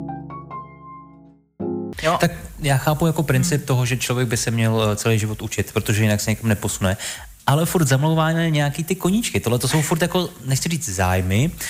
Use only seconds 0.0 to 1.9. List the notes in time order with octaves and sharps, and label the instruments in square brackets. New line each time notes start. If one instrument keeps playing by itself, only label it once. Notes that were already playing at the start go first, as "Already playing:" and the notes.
Already playing: [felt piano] C#2 C#3 E3
G5
C#6
C6
G#2 F3 G#3 C4 F4